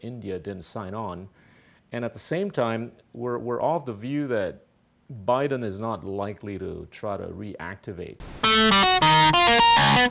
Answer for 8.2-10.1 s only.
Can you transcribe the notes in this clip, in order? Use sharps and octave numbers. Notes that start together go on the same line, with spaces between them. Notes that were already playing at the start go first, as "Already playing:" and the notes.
A3
G3
F#4
D#3
F4
A#3
A#4
C#2
B3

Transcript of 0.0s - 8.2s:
India didn't sign on. And at the same time, we're, we're of the view that Biden is not likely to try to reactivate